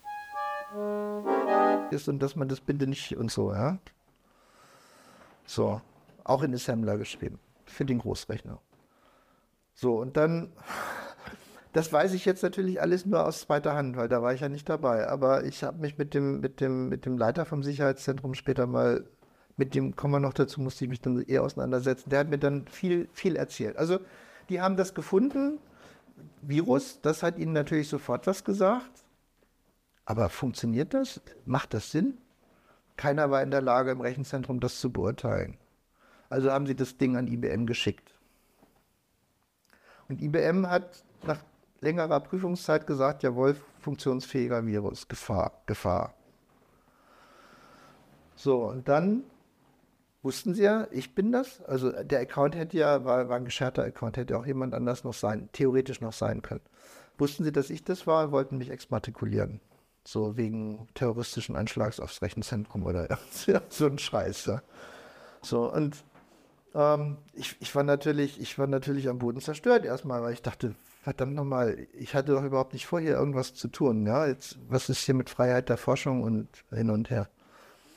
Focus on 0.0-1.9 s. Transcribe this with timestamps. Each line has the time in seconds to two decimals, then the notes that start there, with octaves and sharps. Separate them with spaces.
0.06 G#5
0.34 D5 G#5
0.71 G#3
1.25 A3 C4 C#4 E4 G4 A#4
1.46 G#3 B3 D4 G4 D#5 G#5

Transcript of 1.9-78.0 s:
ist und dass man das bitte nicht und so, ja. So, auch in Assembler geschrieben für den Großrechner. So, und dann, das weiß ich jetzt natürlich alles nur aus zweiter Hand, weil da war ich ja nicht dabei. Aber ich habe mich mit dem, mit, dem, mit dem Leiter vom Sicherheitszentrum später mal, mit dem kommen wir noch dazu, musste ich mich dann eher auseinandersetzen. Der hat mir dann viel, viel erzählt. Also, die haben das gefunden, Virus, das hat ihnen natürlich sofort was gesagt. Aber funktioniert das? Macht das Sinn? keiner war in der Lage, im Rechenzentrum das zu beurteilen. Also haben sie das Ding an IBM geschickt. Und IBM hat nach längerer Prüfungszeit gesagt, jawohl, funktionsfähiger Virus, Gefahr, Gefahr. So, und dann wussten sie ja, ich bin das. Also der Account hätte ja, war, war ein gescherter Account, hätte auch jemand anders noch sein, theoretisch noch sein können. Wussten sie, dass ich das war, wollten mich exmatrikulieren. So wegen terroristischen Anschlags aufs Rechenzentrum oder so ein Scheiß. Ja. So, und ähm, ich, ich war natürlich, ich war natürlich am Boden zerstört erstmal, weil ich dachte, verdammt nochmal, ich hatte doch überhaupt nicht vor, hier irgendwas zu tun. Ja, jetzt, was ist hier mit Freiheit der Forschung und hin und her?